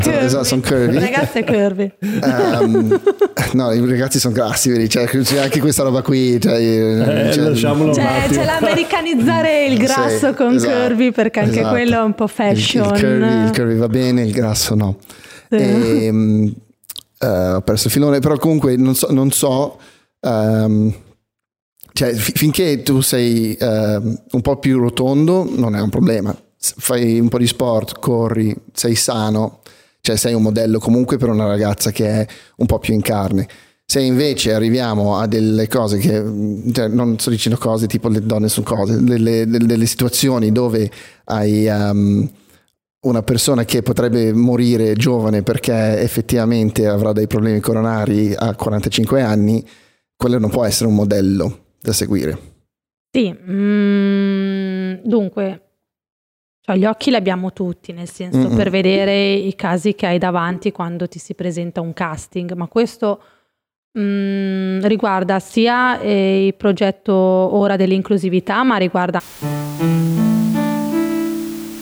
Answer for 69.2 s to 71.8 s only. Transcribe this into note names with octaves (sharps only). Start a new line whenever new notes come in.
D3
E3
A3
D4
E4